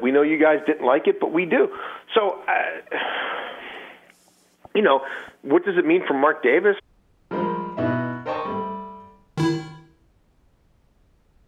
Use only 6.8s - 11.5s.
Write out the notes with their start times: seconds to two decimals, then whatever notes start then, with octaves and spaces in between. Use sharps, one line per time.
7.31 F3 G3 G#3 A#4 C5
7.77 B2 D#4 E4 E5
8.26 A#4 C5 D#5 G5 A5 C#6
8.45 G3 A3
9.38 D#3 E4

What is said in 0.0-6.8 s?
We know you guys didn't like it, but we do. So, uh, you know, what does it mean for Mark Davis?